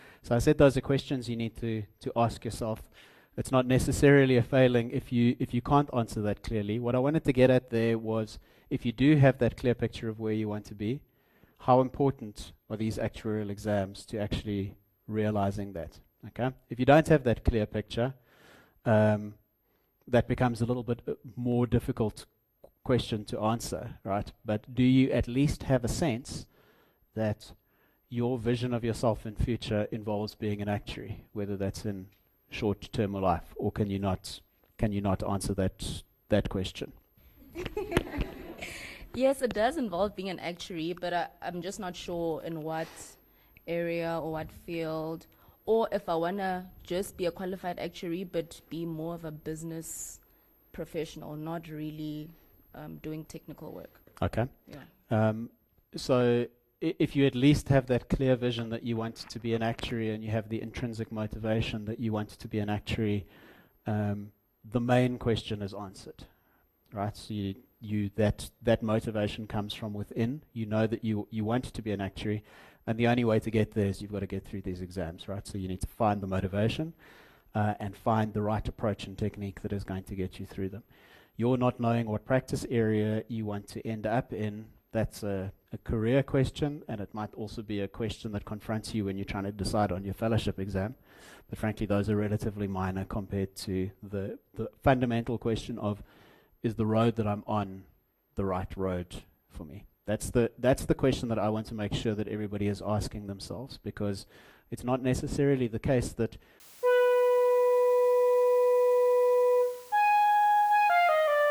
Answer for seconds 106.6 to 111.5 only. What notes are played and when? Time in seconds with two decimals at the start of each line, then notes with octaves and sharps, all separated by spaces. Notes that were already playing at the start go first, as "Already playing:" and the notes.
106.83 B4
109.92 G#5
110.69 G#5
110.90 F5
111.09 D#5
111.28 D5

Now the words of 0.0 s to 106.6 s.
So I said those are questions you need to to ask yourself. It's not necessarily a failing if you if you can't answer that clearly. What I wanted to get at there was if you do have that clear picture of where you want to be, how important are these actuarial exams to actually realizing that? Okay, if you don't have that clear picture, um, that becomes a little bit uh, more difficult question to answer, right? But do you at least have a sense that your vision of yourself in future involves being an actuary, whether that's in short term life, or can you not can you not answer that that question? Yes, it does involve being an actuary, but I, I'm just not sure in what area or what field, or if I want to just be a qualified actuary but be more of a business professional, not really um, doing technical work. Okay. Yeah. Um, so if you at least have that clear vision that you want to be an actuary and you have the intrinsic motivation that you want to be an actuary, um, the main question is answered, right? So you, you that that motivation comes from within. You know that you you want to be an actuary, and the only way to get there is you've got to get through these exams, right? So you need to find the motivation uh, and find the right approach and technique that is going to get you through them. You're not knowing what practice area you want to end up in. That's a, a career question, and it might also be a question that confronts you when you're trying to decide on your fellowship exam. But frankly, those are relatively minor compared to the, the fundamental question of is the road that I'm on the right road for me? That's the, that's the question that I want to make sure that everybody is asking themselves because it's not necessarily the case that